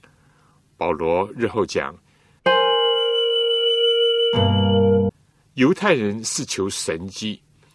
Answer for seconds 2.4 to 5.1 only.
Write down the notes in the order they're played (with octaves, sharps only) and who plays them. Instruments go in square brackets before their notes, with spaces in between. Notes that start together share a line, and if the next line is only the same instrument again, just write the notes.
[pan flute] A#4 [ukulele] C5 G#5 [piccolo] F#7
[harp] G2 B2 A#3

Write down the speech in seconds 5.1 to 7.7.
犹太人是求神机，